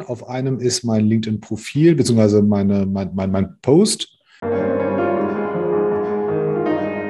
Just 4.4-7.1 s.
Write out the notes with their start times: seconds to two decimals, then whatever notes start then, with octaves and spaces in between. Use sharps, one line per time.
4.42 G2 A#3
4.52 C#4
4.60 G2 C4
4.79 G3 C#4
4.98 G3 F4
5.16 G#2
5.35 G#3
5.54 F3
5.72 G#2
5.91 G#2
6.10 G#3
6.28 D#3
6.48 G#2
6.55 F4
6.66 G2 D#4
6.85 G#3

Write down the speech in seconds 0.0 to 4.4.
Auf einem ist mein LinkedIn-Profil, beziehungsweise meine, mein, mein, mein Post.